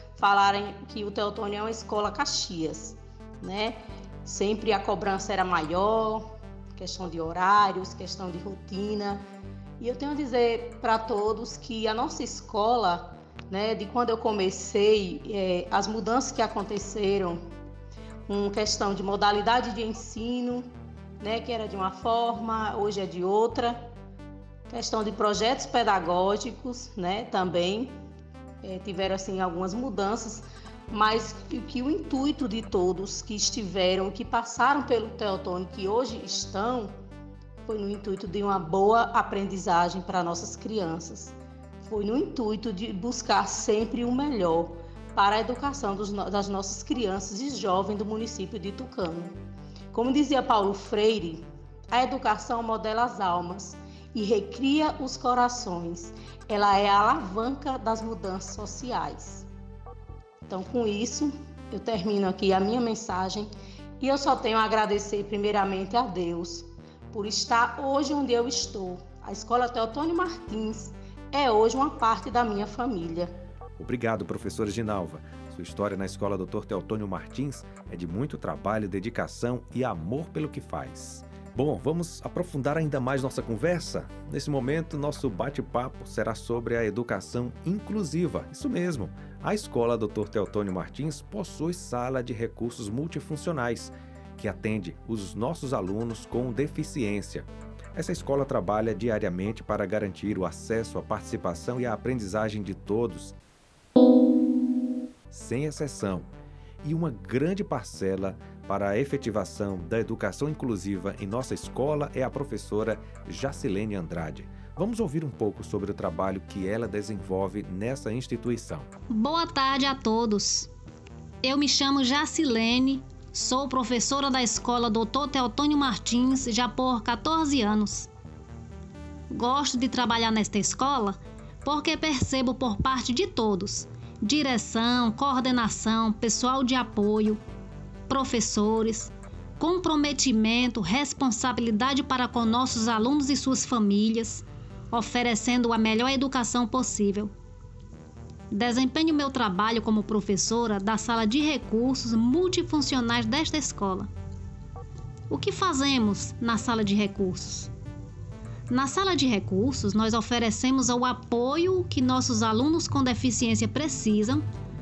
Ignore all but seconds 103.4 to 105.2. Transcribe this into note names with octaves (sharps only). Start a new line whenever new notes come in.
B3 C4 D#4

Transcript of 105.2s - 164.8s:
sem exceção, e uma grande parcela para a efetivação da educação inclusiva em nossa escola é a professora Jacilene Andrade. Vamos ouvir um pouco sobre o trabalho que ela desenvolve nessa instituição. Boa tarde a todos. Eu me chamo Jacilene, sou professora da escola Dr. Teotônio Martins já por 14 anos. Gosto de trabalhar nesta escola porque percebo por parte de todos direção, coordenação, pessoal de apoio, professores, comprometimento, responsabilidade para com nossos alunos e suas famílias, oferecendo a melhor educação possível. Desempenho meu trabalho como professora da sala de recursos multifuncionais desta escola. O que fazemos na sala de recursos? Na sala de recursos, nós oferecemos o apoio que nossos alunos com deficiência precisam